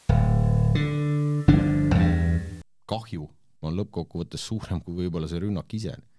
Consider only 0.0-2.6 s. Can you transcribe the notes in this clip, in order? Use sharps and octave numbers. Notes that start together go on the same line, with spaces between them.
D1
D3
G1 D3 F3 D4
E2 G2